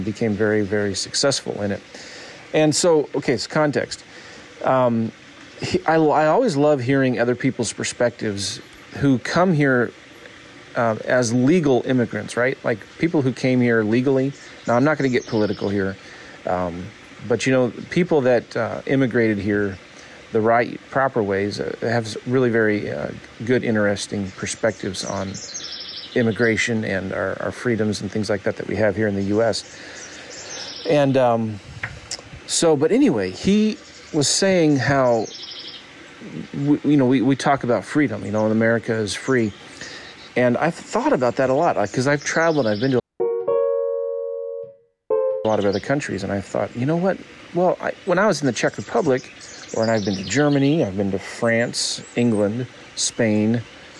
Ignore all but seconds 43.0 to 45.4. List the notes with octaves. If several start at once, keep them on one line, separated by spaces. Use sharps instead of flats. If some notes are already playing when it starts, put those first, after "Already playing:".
F#4 A#4
A#4 C#5
A4 C5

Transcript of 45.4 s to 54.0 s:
lot of other countries, and I thought, you know what? well, I, when I was in the Czech Republic, or and I've been to Germany, I've been to France, England, Spain,